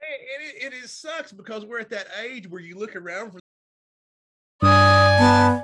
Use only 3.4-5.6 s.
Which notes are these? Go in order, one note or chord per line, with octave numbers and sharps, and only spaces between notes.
G2 D5 G#5 D#6
B3 A5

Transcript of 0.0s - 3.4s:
And it, it is sucks because we're at that age where you look around for